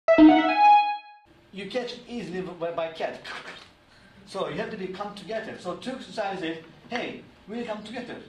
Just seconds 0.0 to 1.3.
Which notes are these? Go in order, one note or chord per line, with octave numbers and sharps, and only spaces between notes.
E5
D#4
F#5
E5
G#5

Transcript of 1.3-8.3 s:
you catch easily by, by cat. So you have to be come together. So Turk society says, hey, we need to come together.